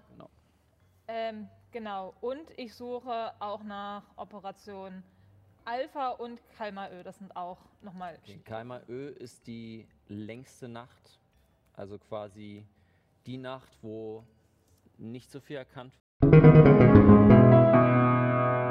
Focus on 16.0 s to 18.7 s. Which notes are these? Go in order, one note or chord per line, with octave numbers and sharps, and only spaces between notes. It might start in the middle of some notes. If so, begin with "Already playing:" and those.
C#3 E3
D#3
D#3 B3
D#3
C#3 G#3
B2
C#4
G#2
G#2 G#3
B2 E4
E4
B2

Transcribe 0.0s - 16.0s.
Genau. Ähm, genau. Und ich suche auch nach Operation Alpha und Kalmaö. Das sind auch nochmal. Okay. Kalmaö ist die längste Nacht, also quasi die Nacht, wo nicht so viel erkannt